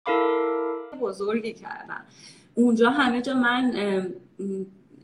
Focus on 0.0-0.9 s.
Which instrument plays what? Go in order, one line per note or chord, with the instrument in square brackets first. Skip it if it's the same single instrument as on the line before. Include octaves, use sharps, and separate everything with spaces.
[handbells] E4 A4 A#4 F5 B5 D6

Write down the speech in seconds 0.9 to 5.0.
بزرگی کردم. اونجا همه جا من